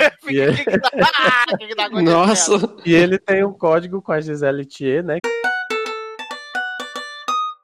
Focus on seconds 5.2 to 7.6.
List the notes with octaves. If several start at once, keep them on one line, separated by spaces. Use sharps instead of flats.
A#4
F#5
A4
A4
A5
D5
F#5
D5
D5
D#6